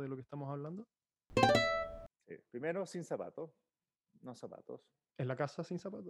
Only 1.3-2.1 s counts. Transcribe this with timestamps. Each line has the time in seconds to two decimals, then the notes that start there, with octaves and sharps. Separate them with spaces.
1.37 C5
1.43 G5
1.49 D5
1.55 E5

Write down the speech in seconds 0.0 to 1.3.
de lo que estamos hablando?